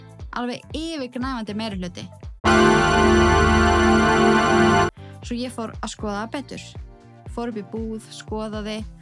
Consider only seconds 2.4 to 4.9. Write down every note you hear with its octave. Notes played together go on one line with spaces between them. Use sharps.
G1 D#2 A3 F4 G4 F#6